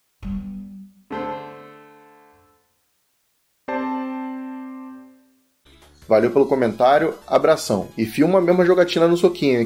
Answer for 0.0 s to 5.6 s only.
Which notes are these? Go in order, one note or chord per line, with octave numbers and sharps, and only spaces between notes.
G3 B3
D3 A3 C5
C4 G4 C5 D5 A5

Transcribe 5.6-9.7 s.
Valeu pelo comentário, abração. E filma a mesma jogatina no soquinho, hein?